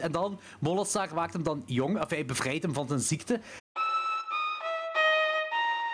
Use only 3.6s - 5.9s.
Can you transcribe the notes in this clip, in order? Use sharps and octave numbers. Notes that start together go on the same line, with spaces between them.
E6
D#6
E5
D#5
A#5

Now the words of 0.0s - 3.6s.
En dan, Molassar maakt hem dan jong, of hij bevrijdt hem van zijn ziekte.